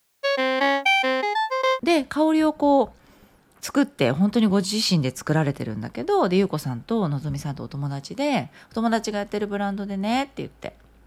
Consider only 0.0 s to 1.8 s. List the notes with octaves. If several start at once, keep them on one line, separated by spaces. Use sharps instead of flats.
C#5
C4
C#4
G5
C4
G#4
A5
C5
C5